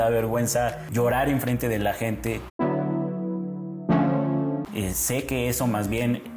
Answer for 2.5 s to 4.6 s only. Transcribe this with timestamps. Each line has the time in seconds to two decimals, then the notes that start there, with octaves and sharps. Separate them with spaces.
2.59 D3 F#3 B3 E4
3.89 D3 F3 A3 C#4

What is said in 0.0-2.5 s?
da vergüenza llorar enfrente de la gente.